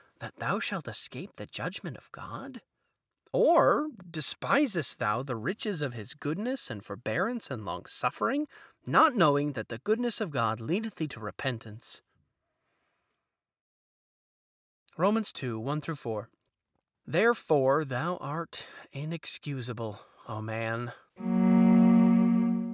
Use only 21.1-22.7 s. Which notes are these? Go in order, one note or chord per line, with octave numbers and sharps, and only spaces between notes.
F#3 A#3